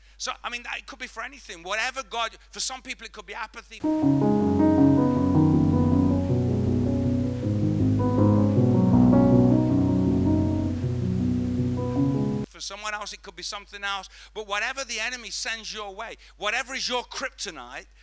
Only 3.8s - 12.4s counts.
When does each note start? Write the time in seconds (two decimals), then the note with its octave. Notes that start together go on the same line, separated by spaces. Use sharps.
3.84 D#4
4.02 C#3
4.21 G#3
4.40 F#2
4.59 D#4
4.78 C#3
4.97 B3
5.16 F#2
5.35 D#3
5.53 F#1
5.72 B3
5.91 F#2
6.10 C#4
6.29 B2
6.48 G#3
6.67 B1
6.86 C#4
7.04 B2
7.23 B3
7.43 G#2
7.61 D#3
7.80 G#1
7.99 B3
8.18 G#2
8.37 C#4
8.56 B2
8.74 F#3
8.93 B1
9.13 C#4
9.31 B2
9.50 D#4
9.69 F#2
9.88 F#3
10.07 F#1
10.26 D#4
10.45 F#2
10.63 B3
10.82 B2
11.01 F#3
11.20 B1
11.39 B3
11.58 B2
11.77 B3
11.96 C#3
12.14 G#3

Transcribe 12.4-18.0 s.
For someone else, it could be something else. But whatever the enemy sends your way, whatever is your kryptonite